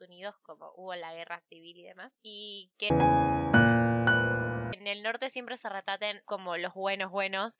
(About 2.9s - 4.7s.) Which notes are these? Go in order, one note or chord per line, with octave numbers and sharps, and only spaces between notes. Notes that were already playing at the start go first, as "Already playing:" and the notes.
Already playing: E2 C#3 E3 G#5
G#5
A#2 F#6
F#6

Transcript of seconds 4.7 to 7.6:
en el norte siempre se retraten como los buenos buenos,